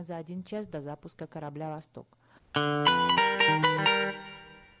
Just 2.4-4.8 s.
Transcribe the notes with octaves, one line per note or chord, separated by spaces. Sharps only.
D3
F2 B4 B5
B5
G3 A#4 A#5
A#4 A#5
D#3
B4 B5
G3
A#4 A#5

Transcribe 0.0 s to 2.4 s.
за один час до запуска корабля «Восток».